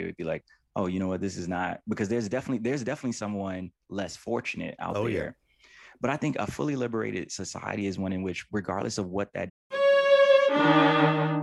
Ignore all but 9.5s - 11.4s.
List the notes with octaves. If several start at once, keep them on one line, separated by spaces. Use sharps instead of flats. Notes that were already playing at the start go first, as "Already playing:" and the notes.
C#5
D#3 D4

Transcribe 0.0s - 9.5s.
would be like oh you know what? This is not because there's definitely there's definitely someone less fortunate out Oh, there. Yeah. but i think a fully liberated society is one in which regardless of what that